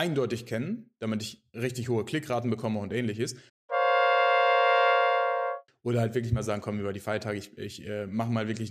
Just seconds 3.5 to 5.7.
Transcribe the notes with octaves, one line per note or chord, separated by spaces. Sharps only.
A#4 C5 C#5 F5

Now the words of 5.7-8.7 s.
Oder halt wirklich mal sagen, komm, über die Feiertage, ich, ich äh, mache mal wirklich